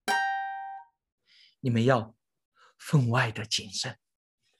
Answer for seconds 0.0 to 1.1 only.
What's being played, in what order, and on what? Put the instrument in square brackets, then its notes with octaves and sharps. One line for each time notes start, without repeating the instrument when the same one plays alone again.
[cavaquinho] G5 A#5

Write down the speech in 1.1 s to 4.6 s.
你们要分外的谨慎。